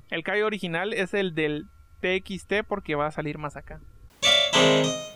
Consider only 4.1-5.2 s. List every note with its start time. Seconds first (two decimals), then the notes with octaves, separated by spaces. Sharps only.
4.23 C#5 D5 E5 F5
4.53 D#3 G#3 C4 D4 E4
4.84 D#5